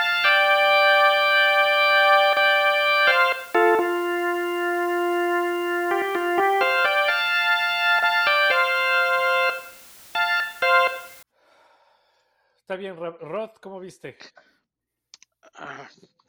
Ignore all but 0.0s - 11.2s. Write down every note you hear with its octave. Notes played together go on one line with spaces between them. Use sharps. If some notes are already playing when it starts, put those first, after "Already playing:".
Already playing: F5 A5
D5 G5
D5 G5
C5 F5
F4 A4
F4
G4
F4
G4
C5 F5
D5 G5
F5 A5
F5 A5
D5 G5
C5 F5
F5 A5
C5 F5